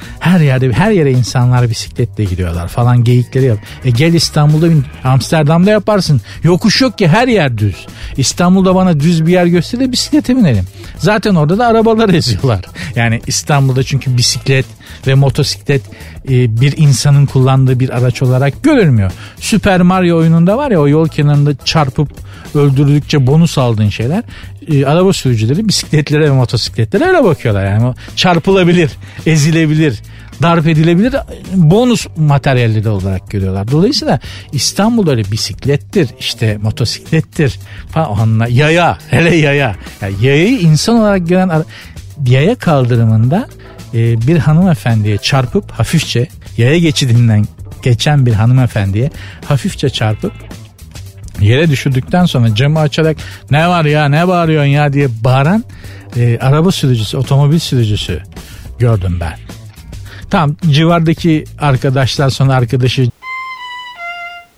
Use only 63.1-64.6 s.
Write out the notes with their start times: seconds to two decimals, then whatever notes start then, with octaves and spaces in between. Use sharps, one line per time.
63.23 C6
63.59 B5
63.98 F5